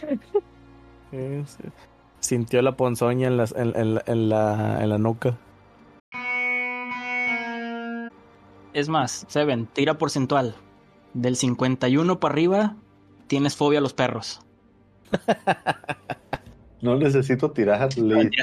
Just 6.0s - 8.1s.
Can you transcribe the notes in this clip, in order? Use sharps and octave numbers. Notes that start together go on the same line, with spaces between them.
B3
B3
A#3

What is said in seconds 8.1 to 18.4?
Es más, Seven, tira porcentual. Del 51 para arriba, tienes fobia a los perros. No necesito tirar, le Mentira.